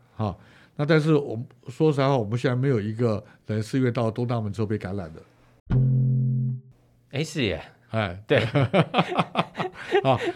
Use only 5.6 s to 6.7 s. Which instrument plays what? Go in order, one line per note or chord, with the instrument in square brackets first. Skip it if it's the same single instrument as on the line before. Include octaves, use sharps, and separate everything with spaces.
[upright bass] C3 A3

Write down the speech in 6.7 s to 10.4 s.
哎，是耶，哎，对，啊